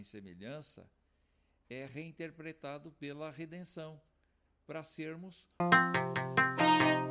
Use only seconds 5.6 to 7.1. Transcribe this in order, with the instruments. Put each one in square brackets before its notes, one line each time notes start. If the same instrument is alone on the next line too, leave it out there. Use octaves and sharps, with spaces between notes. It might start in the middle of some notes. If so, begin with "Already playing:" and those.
Already playing: [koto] F3
C4
C3
C3
C4
[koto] F3 [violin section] D#4
[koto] C3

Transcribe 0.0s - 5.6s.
semelhança, é reinterpretado pela redenção, para sermos